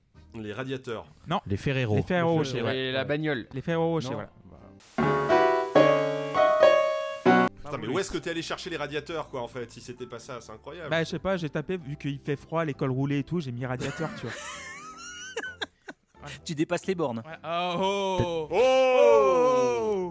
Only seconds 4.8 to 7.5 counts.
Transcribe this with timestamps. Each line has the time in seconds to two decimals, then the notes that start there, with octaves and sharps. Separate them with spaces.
4.98 D2 C#3
5.29 E4 F#4 G4 B4
5.75 D3 C#4 C#5 D#5
6.35 D#5 E5 F#5 C#6
6.60 C#5 D#5
7.26 B2 F#3 C#4 F#5